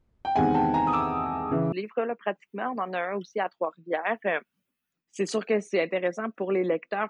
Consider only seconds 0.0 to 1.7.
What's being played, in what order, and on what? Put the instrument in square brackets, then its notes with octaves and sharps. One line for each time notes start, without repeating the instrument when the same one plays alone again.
[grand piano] G5
E2 C3 D#3 G#3 C4 F#5 G#5
G5 A5
G#5 A#5
D#6
D6 E6
C#3 E3